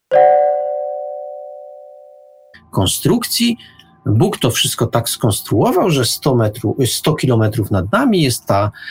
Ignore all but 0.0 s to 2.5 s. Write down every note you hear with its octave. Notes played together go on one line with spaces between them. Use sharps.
C5 D5 F#5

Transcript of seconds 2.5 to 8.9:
konstrukcji. Bóg to wszystko tak skonstruował, że 100, metrów, 100 kilometrów nad nami jest ta,